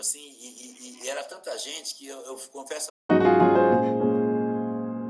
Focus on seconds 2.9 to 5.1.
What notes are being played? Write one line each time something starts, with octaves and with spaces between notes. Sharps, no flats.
G#2 F#3 C#4 D#4 F#4
F#4
F4 G#4
G#2 F#3 C#4 F4 G#4
G#4 C5
A#2 G#3 C#4
A#2 G#3 C#4